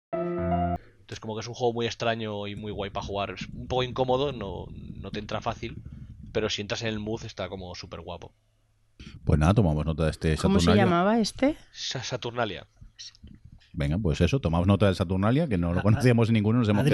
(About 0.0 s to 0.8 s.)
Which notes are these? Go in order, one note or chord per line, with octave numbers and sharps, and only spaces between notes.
F3 E5
F2
F5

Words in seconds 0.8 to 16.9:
Entonces como que es un juego muy extraño y muy guay para jugar. Es un poco incómodo, no, no te entra fácil, pero si entras en el mood está como súper guapo. Pues nada, tomamos nota de este ¿Cómo se Saturnalia. llamaba este? Sa- Saturnalia. Venga, pues eso, tomamos nota del Saturnalia, que no lo conocíamos ninguno, nos hemos Adri